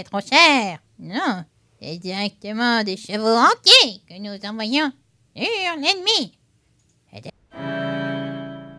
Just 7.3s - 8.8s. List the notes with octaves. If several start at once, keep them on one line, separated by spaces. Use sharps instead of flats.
C#3 E3 G3 E4 G6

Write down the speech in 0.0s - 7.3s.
trop cher. Non, c'est directement des chevaux entiers que nous envoyions sur l'ennemi. C'était